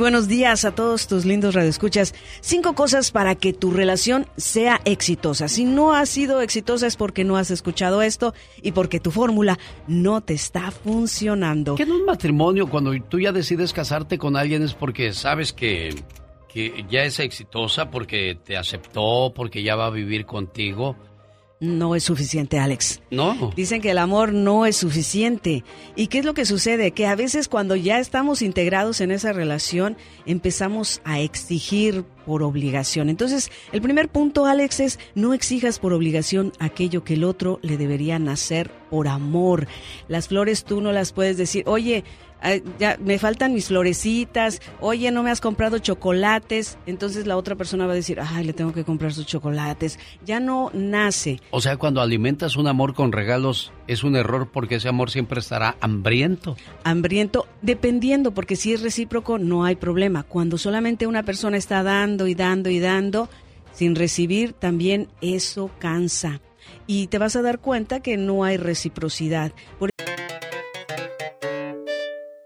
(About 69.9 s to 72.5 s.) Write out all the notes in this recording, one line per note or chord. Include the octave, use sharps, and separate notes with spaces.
E3
F3
F3
E3
E3
F3 B4
F#3
D#3
E3 C5
D#3
D3 C#5
D5